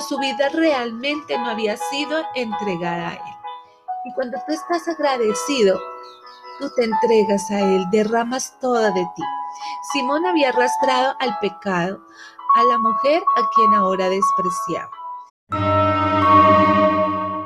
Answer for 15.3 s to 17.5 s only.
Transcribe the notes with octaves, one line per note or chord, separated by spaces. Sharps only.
G2 D#4 E6
C#6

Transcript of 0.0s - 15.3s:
su vida realmente no había sido entregada a él. Y cuando tú estás agradecido, tú te entregas a Él, derramas toda de ti. Simón había arrastrado al pecado a la mujer a quien ahora despreciaba.